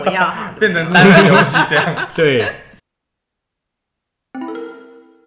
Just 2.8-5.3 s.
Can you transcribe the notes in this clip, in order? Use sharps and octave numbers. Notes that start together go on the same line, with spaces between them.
C4
E4
A4
A#4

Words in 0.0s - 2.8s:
我要。变成单人游戏这样。对，